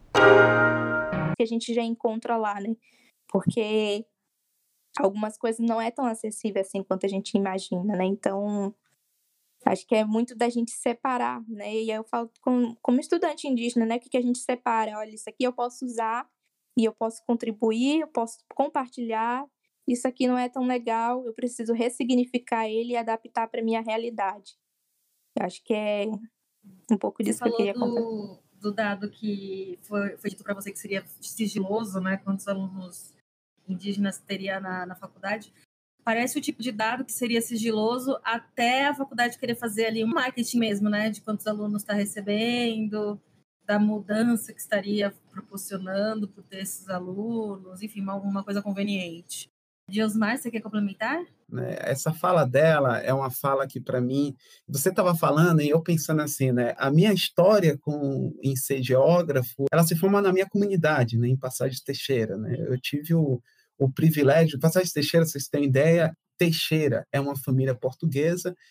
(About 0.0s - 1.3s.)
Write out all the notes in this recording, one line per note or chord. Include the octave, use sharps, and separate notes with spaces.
A#2 D#4 G4 G#4 A#4 C5 F5
D#3 F#3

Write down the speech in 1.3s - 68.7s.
que a gente já encontra lá, né? Porque algumas coisas não é tão acessível assim quanto a gente imagina, né? Então, acho que é muito da gente separar, né? E eu falo com, como estudante indígena, né? O que, que a gente separa? Olha, isso aqui eu posso usar e eu posso contribuir, eu posso compartilhar. Isso aqui não é tão legal, eu preciso ressignificar ele e adaptar para minha realidade. Eu acho que é um pouco disso que eu queria contar. Do, do dado que foi, foi dito para você que seria sigiloso, né? Quantos alunos indígenas teria na, na faculdade? Parece o tipo de dado que seria sigiloso até a faculdade querer fazer ali um marketing mesmo, né? De quantos alunos está recebendo, da mudança que estaria proporcionando por ter esses alunos, enfim, alguma coisa conveniente. Diosmar, você quer complementar? Né, essa fala dela é uma fala que, para mim, você estava falando e eu pensando assim, né? A minha história com, em ser geógrafo, ela se forma na minha comunidade, né? Em Passagem Teixeira, né? Eu tive o, o privilégio, Passagem Teixeira, vocês têm ideia, Teixeira é uma família portuguesa